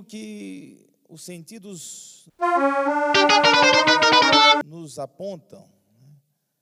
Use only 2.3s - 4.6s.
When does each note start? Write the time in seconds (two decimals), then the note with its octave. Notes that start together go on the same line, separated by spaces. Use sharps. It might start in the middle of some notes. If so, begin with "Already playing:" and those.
2.41 F4
2.56 C#4
2.86 D4
3.15 G4
3.30 G#4
3.45 A#4
3.54 B4
3.63 C5
3.73 D#4 C5
3.88 B4
4.02 A#4
4.13 B4
4.20 C#4 A#4
4.32 D4 A4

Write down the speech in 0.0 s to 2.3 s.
que os sentidos